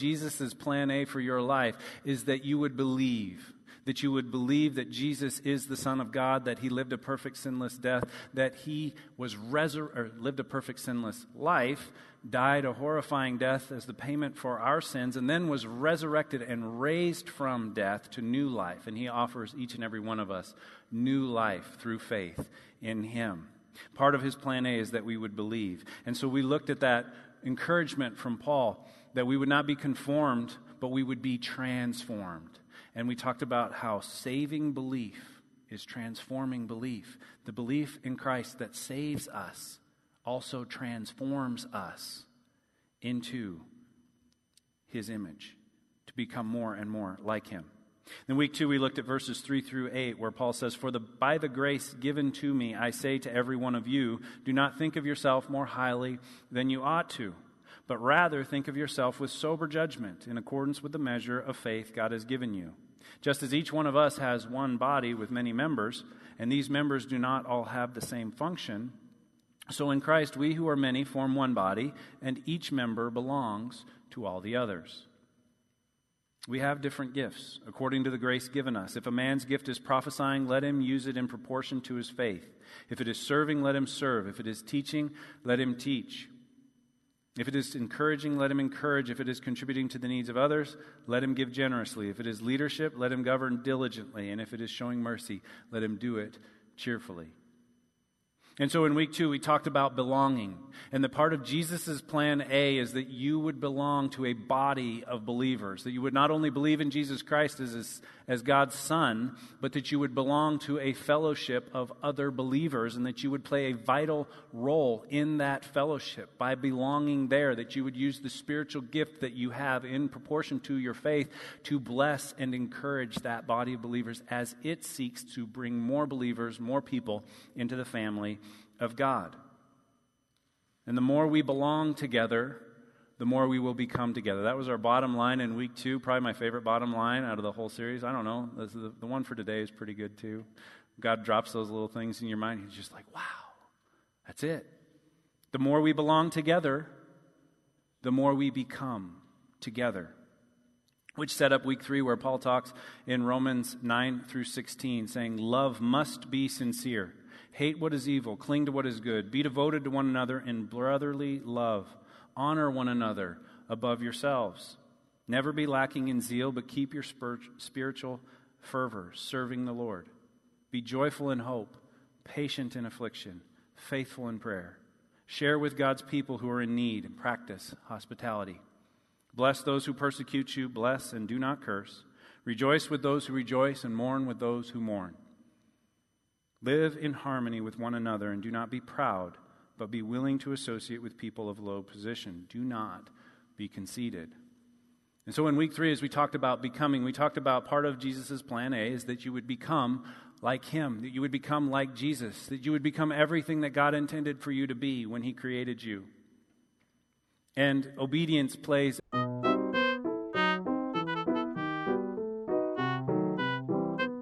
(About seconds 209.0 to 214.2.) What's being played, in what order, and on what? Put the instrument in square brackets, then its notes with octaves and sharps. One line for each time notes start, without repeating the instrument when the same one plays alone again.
[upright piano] B2 [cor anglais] D#5
[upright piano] G3 C4 D#4 F#4 [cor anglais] E5
[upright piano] B3 [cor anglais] C5
[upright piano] E4 A4
[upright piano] F#3 [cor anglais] D#4
[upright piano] C4 D#4
[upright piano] E3 [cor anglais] A4
[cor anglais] B4
A4
[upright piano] B3 E4 B4
[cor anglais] A4
[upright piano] D#3 [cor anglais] G4
[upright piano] G3 B3 F#4 B4
A3
D#4 F#4 B4 D#5
[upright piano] C3 [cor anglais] F#4
[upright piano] D#3 F#3 A3
[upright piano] C3 [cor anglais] B4
[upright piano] E3 G3 C4
[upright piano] B3 [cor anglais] C5